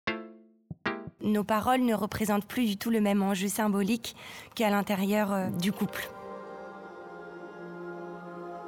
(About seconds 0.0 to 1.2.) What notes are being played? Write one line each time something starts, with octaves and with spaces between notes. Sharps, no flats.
A3 E4 F4 C5 F5
G#3 A#3 E4 G4